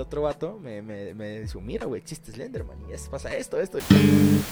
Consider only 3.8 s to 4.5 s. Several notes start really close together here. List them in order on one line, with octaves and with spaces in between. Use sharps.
G2 D3 G#3